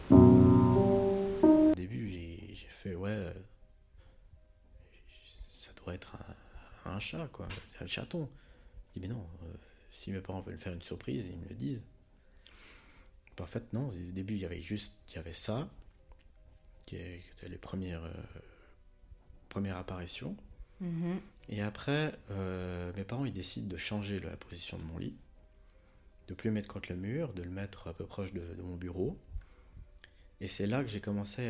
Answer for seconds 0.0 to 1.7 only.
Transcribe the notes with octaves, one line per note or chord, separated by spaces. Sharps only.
A1 F#2 B2
G3
D#4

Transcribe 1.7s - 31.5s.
début, j'ai fait ouais, euh, ça doit être un, chat quoi, un chaton. Je dis, mais non, euh, si mes parents veulent faire une surprise, ils me le disent. En fait, non, au début, il y avait juste y avait ça, qui, était les premières, euh, premières apparitions. Mm-hmm. Et après, euh, mes parents, ils décident de changer la position de mon lit, de plus le mettre contre le mur, de le mettre un peu proche de, mon bureau. Et c'est là que j'ai commencé